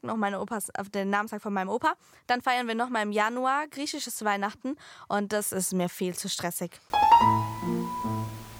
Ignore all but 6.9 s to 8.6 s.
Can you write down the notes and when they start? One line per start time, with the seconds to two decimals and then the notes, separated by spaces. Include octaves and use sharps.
6.93 G#5
7.02 A5
7.12 A#5
7.21 A2 B5
7.62 F3 A#3
8.04 A2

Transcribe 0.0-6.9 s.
noch meine Opas, auf den Namenstag von meinem Opa. Dann feiern wir nochmal im Januar griechisches Weihnachten und das ist mir viel zu stressig.